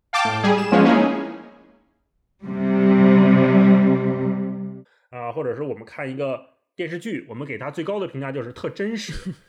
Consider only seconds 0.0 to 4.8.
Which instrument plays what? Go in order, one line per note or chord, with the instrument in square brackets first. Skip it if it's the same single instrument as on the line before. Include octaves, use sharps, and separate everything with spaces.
[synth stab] F5 G5 A5 D6
A2
G3 G#4
E7
F3 G#3 B3 C#4 F4
A#3 C#4 D#4 E4 G#4
[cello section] C3 G3